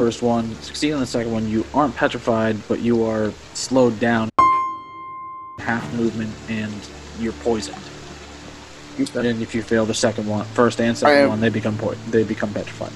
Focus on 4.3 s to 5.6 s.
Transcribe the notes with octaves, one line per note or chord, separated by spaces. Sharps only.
C6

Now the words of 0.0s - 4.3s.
first one, succeed on the second one, you aren't petrified, but you are slowed down